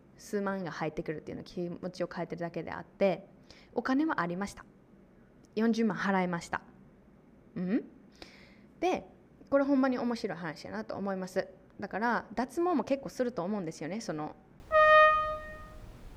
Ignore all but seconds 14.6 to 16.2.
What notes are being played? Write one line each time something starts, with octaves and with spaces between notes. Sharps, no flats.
D#5